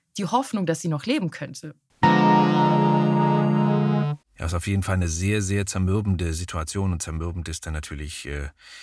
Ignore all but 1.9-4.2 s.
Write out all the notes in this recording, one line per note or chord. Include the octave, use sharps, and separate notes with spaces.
D3 F3 G#3 B3 A#5